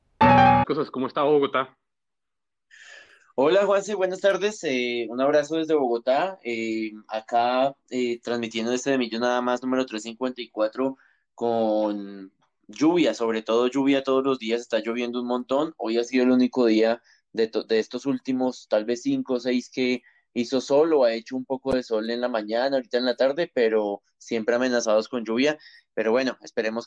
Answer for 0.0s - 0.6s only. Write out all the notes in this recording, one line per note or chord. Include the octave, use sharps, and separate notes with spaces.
E2 B2 F#3 A5
G#5
G5
G#5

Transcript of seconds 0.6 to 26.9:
cosas? ¿Cómo está Bogotá? Hola Juanse, buenas tardes. Eh, un abrazo desde Bogotá. Eh, acá eh, transmitiendo este de Millón nada más número 354 con lluvia, sobre todo lluvia todos los días. Está lloviendo un montón. Hoy ha sido el único día de, de estos últimos tal vez cinco o seis que hizo sol o ha hecho un poco de sol en la mañana, ahorita en la tarde, pero siempre amenazados con lluvia. Pero bueno, esperemos